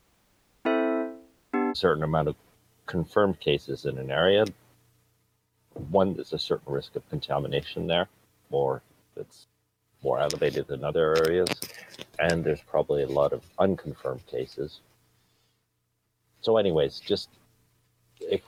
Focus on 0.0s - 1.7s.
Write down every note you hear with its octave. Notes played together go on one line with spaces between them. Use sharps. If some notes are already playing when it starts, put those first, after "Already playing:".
C4 E4 A4 C5 E5
B3 D4 G4